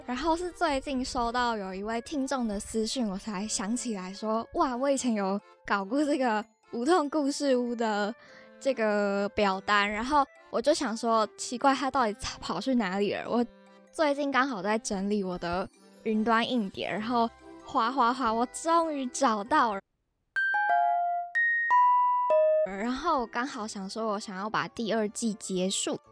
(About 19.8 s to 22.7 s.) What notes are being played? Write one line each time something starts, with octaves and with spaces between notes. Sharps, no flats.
G6
G#5
F5
A#6
B5
D#5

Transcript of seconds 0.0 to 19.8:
然后是最近收到有一位听众的私讯，我才想起来说，哇，我以前有搞过这个无痛故事屋的这个表单，然后。我就想说，奇怪，他到底跑去哪里了？我最近刚好在整理我的云端硬碟，然后哗哗哗，我终于找到了。